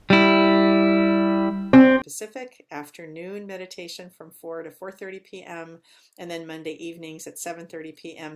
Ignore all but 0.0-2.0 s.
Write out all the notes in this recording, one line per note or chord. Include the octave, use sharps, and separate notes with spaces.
G3 E4
C4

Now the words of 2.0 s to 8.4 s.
Pacific, afternoon meditation from 4 to 4:30 p.m., and then Monday evenings at 7:30 p.m.